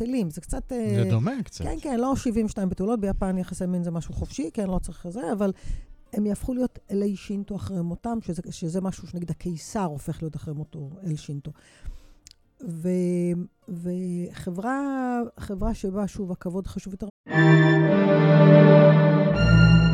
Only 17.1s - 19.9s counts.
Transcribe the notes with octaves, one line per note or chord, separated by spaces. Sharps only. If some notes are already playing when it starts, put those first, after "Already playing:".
D#3 E4 G4 A6
D#3 F3 G3 A3 D4
A#1 E3 F6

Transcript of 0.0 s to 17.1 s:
אלים. זה קצת... זה uh, דומה קצת. כן, כן, לא 72 בתולות, ביפן יחסי מין זה משהו חופשי, כן, לא צריך לזה, אבל הם יהפכו להיות אלי שינטו אחרי מותם, שזה, שזה משהו שנגיד הקיסר הופך להיות אחרי מותו אל שינטו. ו, וחברה שבה, שוב, הכבוד חשוב יותר